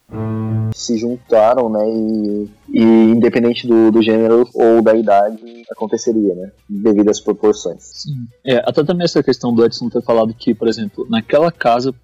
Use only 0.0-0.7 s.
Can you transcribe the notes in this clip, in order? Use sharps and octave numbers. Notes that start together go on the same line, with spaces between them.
A2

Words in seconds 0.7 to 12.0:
que se juntaram, né? E, e independente do, do gênero ou da idade, aconteceria, né? Devido às proporções. É, até também essa questão do Edson ter falado que, por exemplo, naquela casa